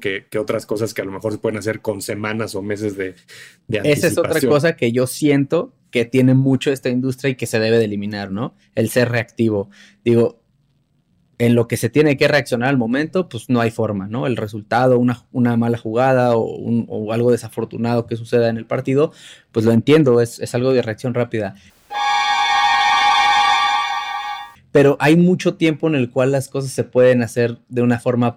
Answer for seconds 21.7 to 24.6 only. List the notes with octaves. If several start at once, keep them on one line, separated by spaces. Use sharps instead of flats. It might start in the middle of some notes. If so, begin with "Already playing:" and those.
G5 G#5 A#5 C#6 D6